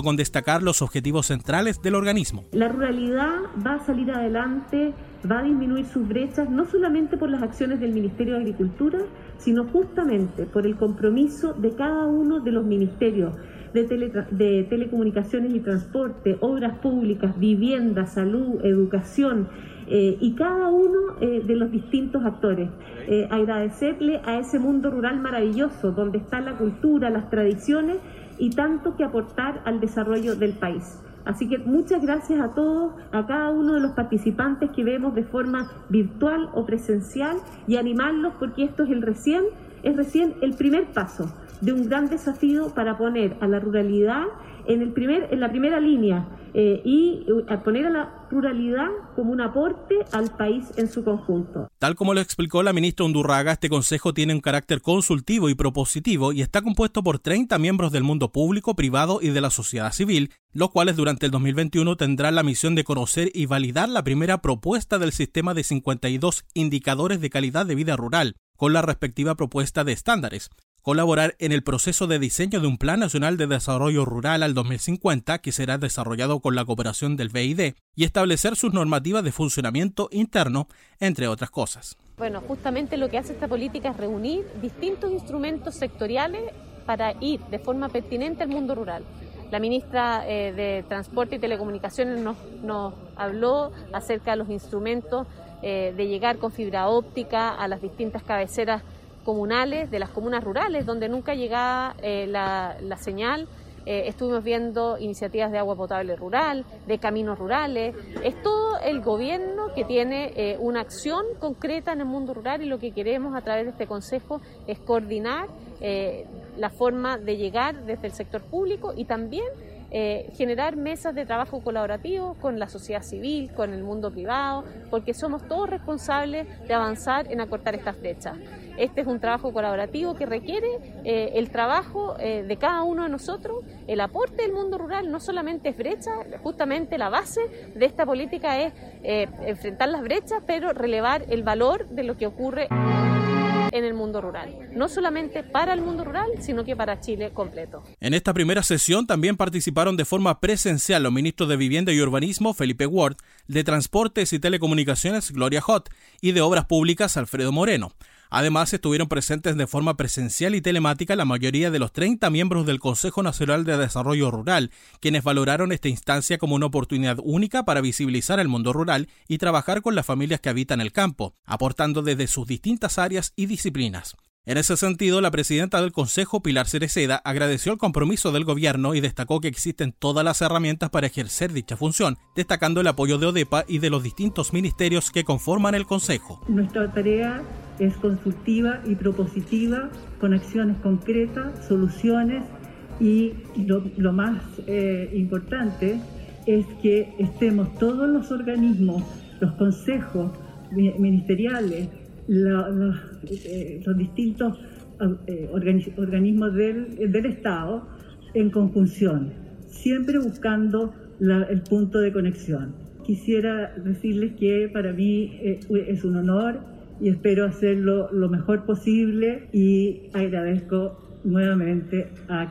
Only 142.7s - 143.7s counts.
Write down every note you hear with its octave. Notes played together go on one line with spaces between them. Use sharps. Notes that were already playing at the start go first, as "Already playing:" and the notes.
Already playing: B2 F#3 A3
G#4
C#3 F#3 A3